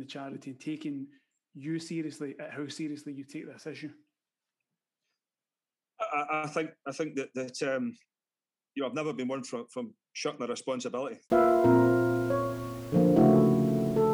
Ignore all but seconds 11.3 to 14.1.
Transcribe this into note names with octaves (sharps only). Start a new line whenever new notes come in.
A#3 F4 B4 E5 F5
A#2 C4 F4 A#4
C#5
D3 F3 A#3
C#3 A3 E4 F#4
A4